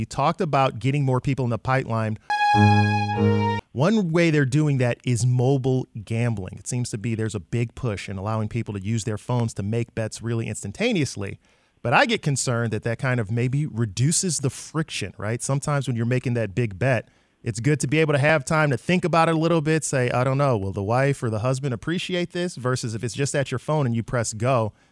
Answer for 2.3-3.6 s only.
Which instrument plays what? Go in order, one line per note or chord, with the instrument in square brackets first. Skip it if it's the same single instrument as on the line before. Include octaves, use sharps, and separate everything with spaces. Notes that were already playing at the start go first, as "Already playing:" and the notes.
Already playing: [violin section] G#5
[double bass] G#2
[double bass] G#2 [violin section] A#4